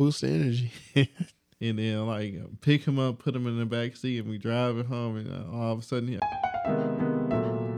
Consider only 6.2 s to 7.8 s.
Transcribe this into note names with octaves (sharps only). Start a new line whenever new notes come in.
G#5
G5
F#5
F5
C3 D#3 G#3 B3 E5
C3 D#3 G#3 B3
A#2 F#3 A3 E5